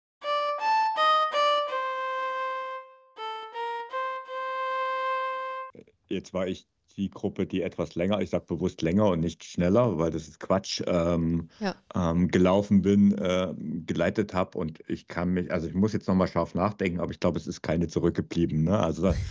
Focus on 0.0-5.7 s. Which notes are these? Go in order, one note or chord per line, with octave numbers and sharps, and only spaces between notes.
D5
A5
D#5
D5
C5
A4
A#4
C5
C5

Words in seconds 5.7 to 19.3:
Jetzt war ich die Gruppe, die etwas länger, ich sage bewusst länger und nicht schneller, weil das ist Quatsch, ähm, ja. ähm, gelaufen bin, äh, geleitet habe und ich kann mich, also ich muss jetzt nochmal scharf nachdenken, aber ich glaube, es ist keine zurückgeblieben. Ne? Also